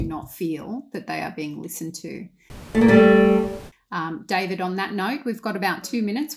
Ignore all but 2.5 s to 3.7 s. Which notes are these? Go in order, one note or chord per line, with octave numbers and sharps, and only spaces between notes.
A3
A#3
G3 A3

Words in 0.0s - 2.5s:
not feel that they are being listened to.